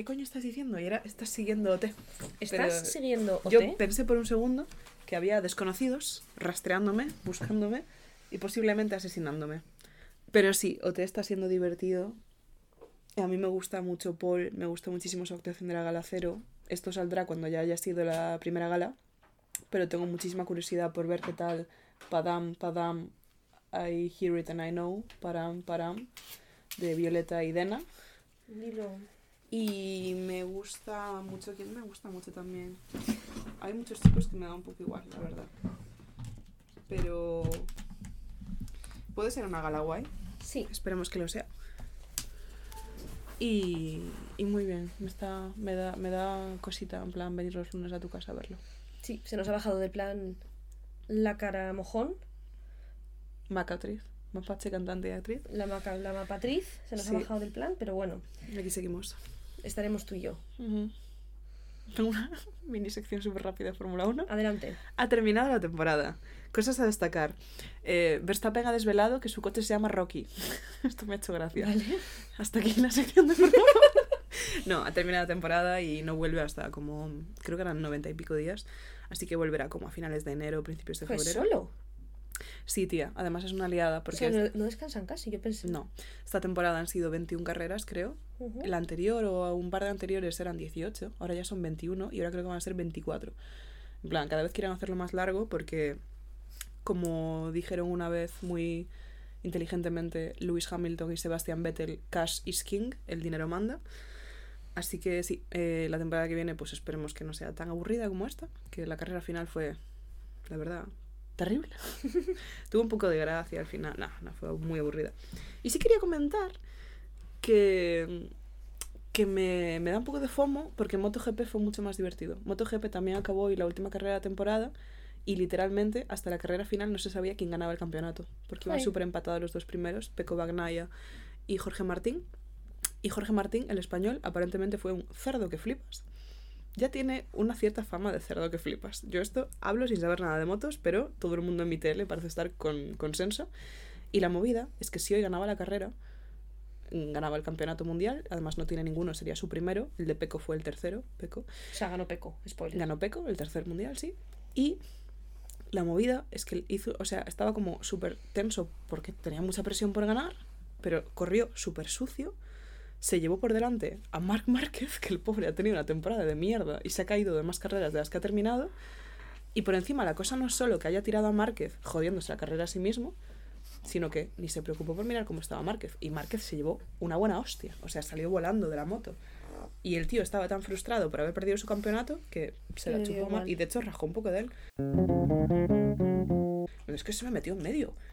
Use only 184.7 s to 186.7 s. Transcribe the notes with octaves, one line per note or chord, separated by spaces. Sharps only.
C#3
F2 F#3
C#3 F3
C#2
D#3
C#2
F3
C#2
C#3 G#3
C#2
C#3 F#3
C#2
F2 F3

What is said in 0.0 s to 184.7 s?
coño estás diciendo? Y era, estás siguiéndote. ¿Estás Pero siguiendo OT? Yo pensé por un segundo que había desconocidos rastreándome, buscándome y posiblemente asesinándome. Pero sí, OT está siendo divertido. A mí me gusta mucho Paul, me gusta muchísimo su actuación de la gala cero. Esto saldrá cuando ya haya sido la primera gala, pero tengo muchísima curiosidad por ver qué tal Padam, Padam, I Hear It and I Know, Param, Param, de Violeta y Dena. Dilo. Y me gusta mucho, ¿quién me gusta mucho también? Hay muchos chicos que me dan un poco igual, la verdad. Pero puede ser una gala guay. Sí. Esperemos que lo sea. Y, y muy bien, me, está, me, da, me da cosita, en plan, venir los lunes a tu casa a verlo. Sí, se nos ha bajado del plan la cara mojón, Maca actriz, mapache cantante y actriz. la, maca, la mapatriz, se nos Sí. ha bajado del plan, pero bueno, Y aquí seguimos. estaremos tú y yo. Tengo una mini sección súper rápida de Fórmula 1. Adelante. Ha terminado la temporada. Cosas a destacar. Eh, Verstappen ha desvelado que su coche se llama Rocky. Esto me ha hecho gracia. Vale. Hasta aquí la sección de Fórmula 1. No, ha terminado la temporada y no vuelve hasta como, creo que eran 90 y pico días. Así que volverá como a finales de enero, principios de Pues febrero. solo. Sí, tía. Además es una liada O porque... sea, es- no, no descansan casi, yo pensé. No, esta temporada han sido 21 carreras, creo. Ujú. La anterior o un par de anteriores eran 18, ahora ya son 21 y ahora creo que van a ser 24. En plan, cada vez quieren hacerlo más largo porque, como dijeron una vez muy inteligentemente Lewis Hamilton y Sebastian Vettel, cash is king, el dinero manda. Así que sí, eh, la temporada que viene pues esperemos que no sea tan aburrida como esta, que la carrera final fue, la verdad, terrible. Tuvo un poco de gracia al final, no, no, fue muy aburrida. Y sí quería comentar que, que me, me da un poco de fomo porque MotoGP fue mucho más divertido. MotoGP también acabó hoy la última carrera de la temporada y literalmente hasta la carrera final no se sabía quién ganaba el campeonato porque iban súper empatados los dos primeros, Peco Bagnaia y Jorge Martín. Y Jorge Martín, el español, aparentemente fue un cerdo que flipas. Ya tiene una cierta fama de cerdo que flipas. Yo esto hablo sin saber nada de motos, pero todo el mundo en mi tele parece estar con consenso. Y la movida es que si hoy ganaba la carrera, ganaba el campeonato mundial, además no tiene ninguno, sería su primero, el de Peco fue el tercero, Peco. O sea, ganó Peco, spoiler. Ganó Peco, el tercer mundial, sí. Y la movida es que hizo, o sea, estaba como súper tenso porque tenía mucha presión por ganar, pero corrió súper sucio. Se llevó por delante a Marc Márquez, que el pobre ha tenido una temporada de mierda y se ha caído de más carreras de las que ha terminado. Y por encima, la cosa no es solo que haya tirado a Márquez jodiéndose la carrera a sí mismo, sino que ni se preocupó por mirar cómo estaba Márquez. Y Márquez se llevó una buena hostia, o sea, salió volando de la moto. Y el tío estaba tan frustrado por haber perdido su campeonato que se la chupó mal. Y de hecho rajó un poco de él.